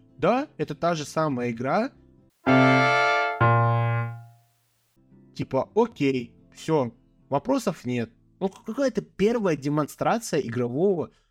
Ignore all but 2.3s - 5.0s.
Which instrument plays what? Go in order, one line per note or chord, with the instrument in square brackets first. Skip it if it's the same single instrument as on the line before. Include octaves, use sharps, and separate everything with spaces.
[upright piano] C3 [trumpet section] E4 A4 D5 F5
[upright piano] A#2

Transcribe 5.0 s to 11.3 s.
типа, окей, все, вопросов нет. Ну, какая-то первая демонстрация игрового,